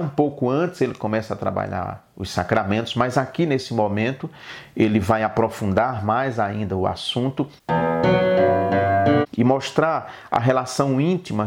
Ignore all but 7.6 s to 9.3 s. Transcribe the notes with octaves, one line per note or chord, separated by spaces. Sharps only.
E2
F#3
G2
G2
D3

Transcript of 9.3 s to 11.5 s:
e mostrar a relação íntima